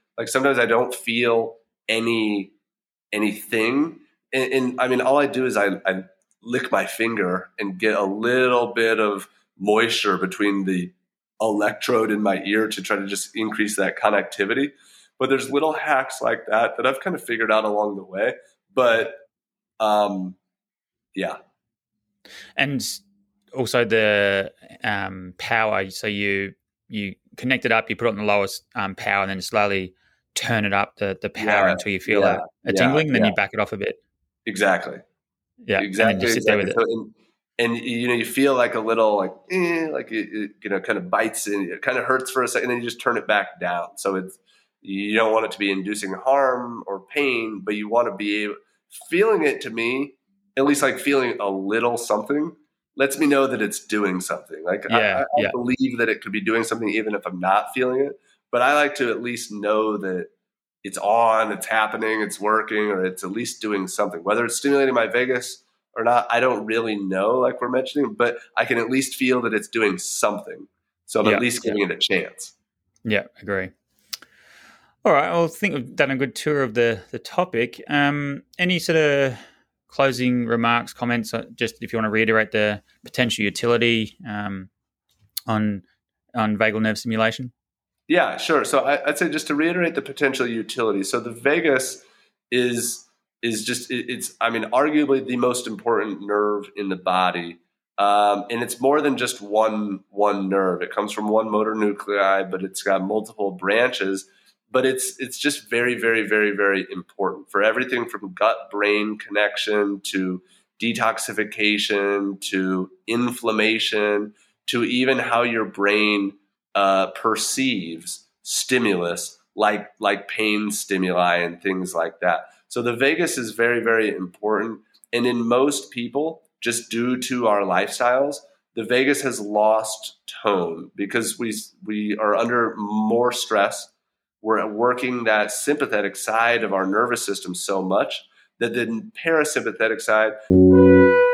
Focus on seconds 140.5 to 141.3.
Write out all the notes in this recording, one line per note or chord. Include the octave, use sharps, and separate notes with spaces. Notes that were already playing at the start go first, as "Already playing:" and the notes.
Already playing: F#2
B4